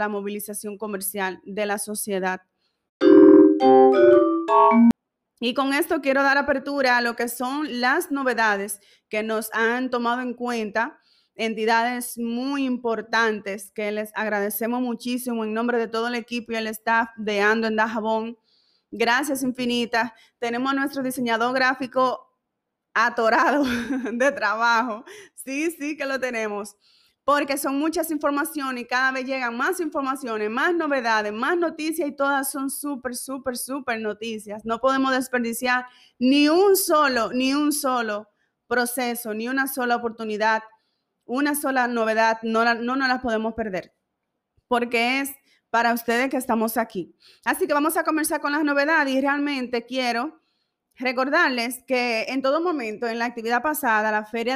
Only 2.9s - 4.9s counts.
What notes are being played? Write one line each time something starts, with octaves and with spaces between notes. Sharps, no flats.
D4 D#4 F4 G4 C5
C4 G4 C5 G5
F4 F#4 D5 D#6
E4 D6
G#4 E5 A5 A#5 C#6
A#3